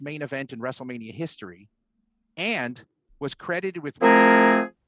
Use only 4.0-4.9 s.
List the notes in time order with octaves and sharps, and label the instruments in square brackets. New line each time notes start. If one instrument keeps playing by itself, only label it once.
[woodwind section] F3 A3 C4 E4 G#4 A#4